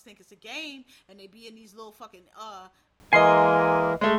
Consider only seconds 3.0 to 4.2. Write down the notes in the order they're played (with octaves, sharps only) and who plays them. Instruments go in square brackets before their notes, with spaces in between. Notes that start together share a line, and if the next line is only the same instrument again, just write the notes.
[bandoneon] E3 [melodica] G#3 A#3 A#4 [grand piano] D#5 C7 [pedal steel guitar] G#5 C6
[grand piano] G#3 A3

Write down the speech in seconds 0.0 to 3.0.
think it's a game, and they be in these little fucking uh,